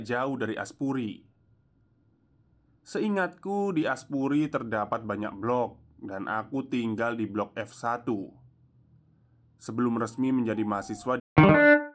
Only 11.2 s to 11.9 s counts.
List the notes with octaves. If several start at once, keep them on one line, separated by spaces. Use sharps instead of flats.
D#3
G3
D#3
D4